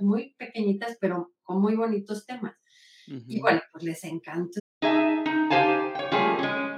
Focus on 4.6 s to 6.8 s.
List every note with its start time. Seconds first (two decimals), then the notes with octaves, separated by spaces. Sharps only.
4.82 D#4 G#4 E5 A5
5.26 D#4
5.50 D#4 G4 C5 F5 G#5 A5
5.95 C#5 G5
6.12 F3 G3 A3 A#3 G#4
6.39 G#3 C#4